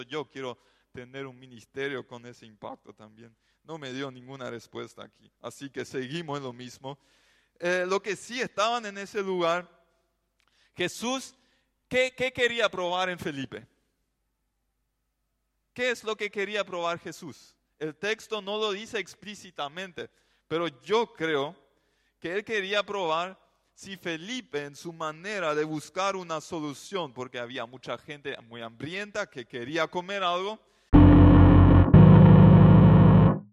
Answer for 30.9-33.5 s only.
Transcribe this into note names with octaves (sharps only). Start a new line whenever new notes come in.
F#1 F2 D4
A#1 G#2 D#3 F#3